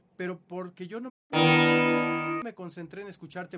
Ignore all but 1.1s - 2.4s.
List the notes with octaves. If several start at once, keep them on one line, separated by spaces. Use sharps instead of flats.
D#3 B3 D4 E4